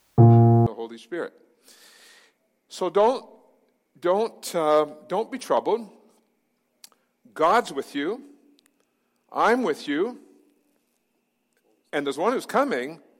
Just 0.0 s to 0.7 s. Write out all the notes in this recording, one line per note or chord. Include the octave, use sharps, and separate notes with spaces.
A#2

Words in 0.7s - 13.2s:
the Holy Spirit. So don't don't uh, don't be troubled. God's with you. I'm with you. And there's one who's coming.